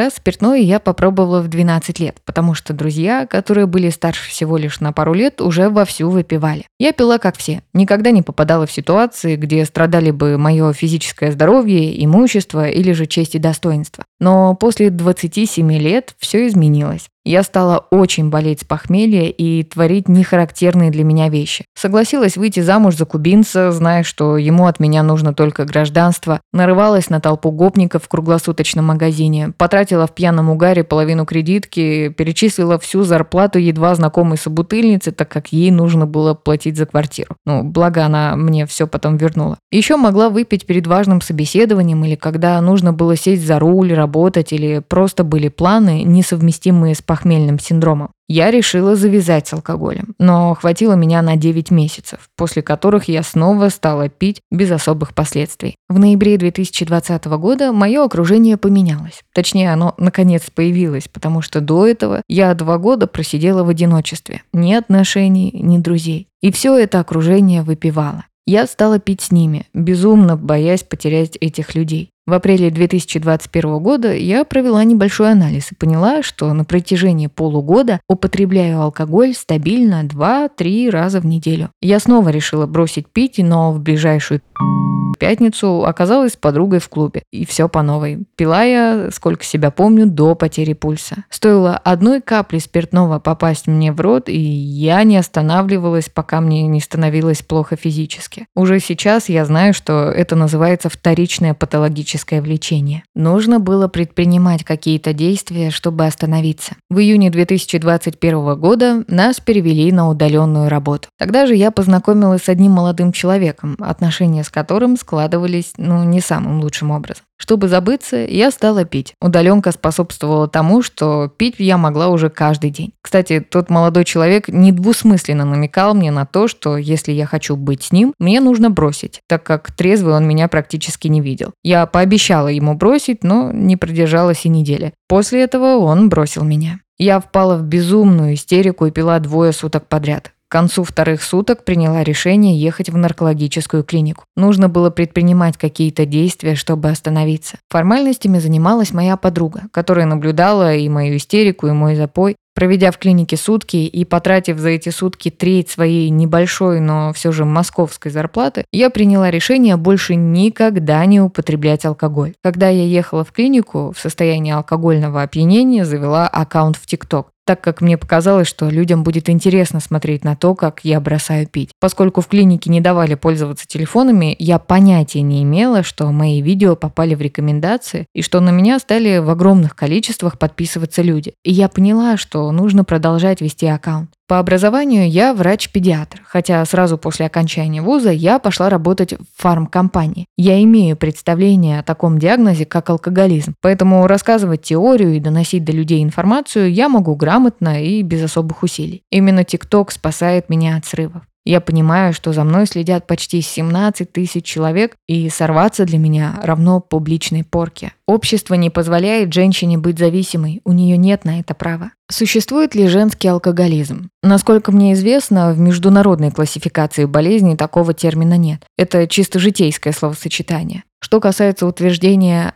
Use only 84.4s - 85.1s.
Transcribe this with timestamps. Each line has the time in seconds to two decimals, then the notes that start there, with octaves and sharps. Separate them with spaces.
84.56 D6
84.60 C#3 E3 G3 C#4 A#5 C#6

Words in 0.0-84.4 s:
раз спиртное я попробовала в 12 лет, потому что друзья, которые были старше всего лишь на пару лет, уже вовсю выпивали. Я пила как все. Никогда не попадала в ситуации, где страдали бы мое физическое здоровье, имущество или же честь и достоинство. Но после 27 лет все изменилось. Я стала очень болеть с похмелья и творить нехарактерные для меня вещи. Согласилась выйти замуж за кубинца, зная, что ему от меня нужно только гражданство. Нарывалась на толпу гопников в круглосуточном магазине. Потратила в пьяном угаре половину кредитки, перечислила всю зарплату едва знакомой собутыльнице, так как ей нужно было платить за квартиру. Ну, благо она мне все потом вернула. Еще могла выпить перед важным собеседованием или когда нужно было сесть за руль, работать или просто были планы, несовместимые с похмельным синдромом. Я решила завязать с алкоголем, но хватило меня на 9 месяцев, после которых я снова стала пить без особых последствий. В ноябре 2020 года мое окружение поменялось. Точнее, оно наконец появилось, потому что до этого я два года просидела в одиночестве. Ни отношений, ни друзей. И все это окружение выпивало. Я стала пить с ними, безумно боясь потерять этих людей. В апреле 2021 года я провела небольшой анализ и поняла, что на протяжении полугода употребляю алкоголь стабильно 2-3 раза в неделю. Я снова решила бросить пить, но в ближайшую